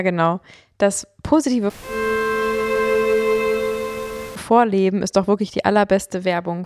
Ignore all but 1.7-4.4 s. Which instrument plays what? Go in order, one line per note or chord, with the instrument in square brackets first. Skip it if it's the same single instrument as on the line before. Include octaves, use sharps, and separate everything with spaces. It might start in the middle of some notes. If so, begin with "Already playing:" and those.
[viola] A3 C5